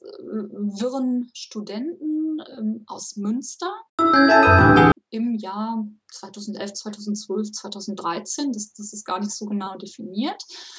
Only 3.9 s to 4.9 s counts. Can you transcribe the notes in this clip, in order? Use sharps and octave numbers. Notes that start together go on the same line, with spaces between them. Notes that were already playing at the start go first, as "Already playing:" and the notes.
E4 E6
C#4 G6 G#6
A4 E5 G#5 A5
F#2 B4 D#6
D2 E3 C4 G4
G#4 F#5